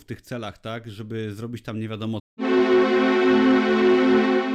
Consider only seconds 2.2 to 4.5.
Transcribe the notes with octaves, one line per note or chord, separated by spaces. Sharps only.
A3 C4 F#4